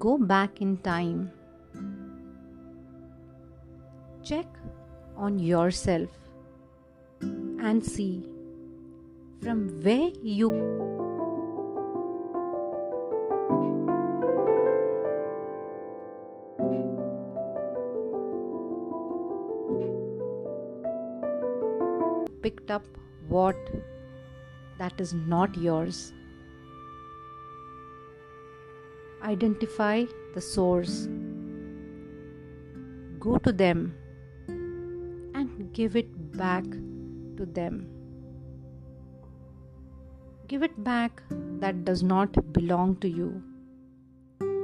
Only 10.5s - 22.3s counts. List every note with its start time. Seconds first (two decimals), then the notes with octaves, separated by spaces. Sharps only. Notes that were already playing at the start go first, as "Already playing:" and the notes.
Already playing: A2 E3 A3 D5
10.60 B4
10.80 G4
10.99 F4
11.18 E4
11.37 E4
11.57 G4
11.76 G4
11.95 F4
12.34 F4
12.53 D5
12.73 D5
12.92 B4
13.11 A4
13.30 G4
13.49 D3 G3 B3 E4
13.88 F4
14.22 B4
14.27 C5
14.37 G4
14.47 A4
14.56 B4
14.66 C5
15.05 D5
16.59 B2 G3 C4 E5
16.98 D5
17.36 E5
17.56 D5
17.75 B4
17.95 A4
18.13 G4
18.32 F4
18.52 E4
18.71 F4
18.91 E4
19.10 F4
19.30 G4
19.48 A4
19.68 B2 G3 B3 A4
20.19 B4
20.45 D5
20.84 E5
21.23 D5
21.42 B4
21.61 A4
21.80 F4
22.00 E4